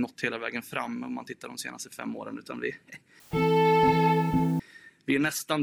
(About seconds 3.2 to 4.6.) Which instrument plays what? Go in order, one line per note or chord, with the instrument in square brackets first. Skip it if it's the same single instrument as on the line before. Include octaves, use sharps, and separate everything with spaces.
[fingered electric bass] E3 C4 [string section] A4
[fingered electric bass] E3 C4
E3 C4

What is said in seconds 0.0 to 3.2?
nått hela vägen fram om man tittar de senaste fem åren, utan vi,